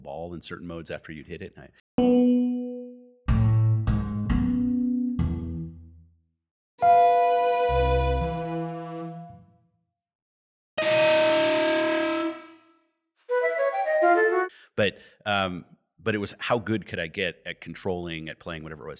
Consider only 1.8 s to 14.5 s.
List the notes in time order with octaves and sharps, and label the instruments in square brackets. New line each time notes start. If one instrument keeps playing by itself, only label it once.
[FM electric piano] B3
[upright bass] A2
G#2
B3 C#4
E2
[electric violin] B4 [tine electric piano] F5
[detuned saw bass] C2
E3
[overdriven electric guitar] E4 D#5
[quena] B4
E5
C#5
G5
D#5
F4
A4
F#4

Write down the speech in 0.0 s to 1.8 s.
ball in certain modes after you'd hit it